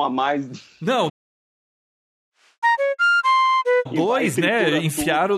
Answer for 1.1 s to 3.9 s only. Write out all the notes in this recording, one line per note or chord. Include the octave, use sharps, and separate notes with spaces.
A#5
C#5
F6
C6
B4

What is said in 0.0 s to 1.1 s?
a mais. Não,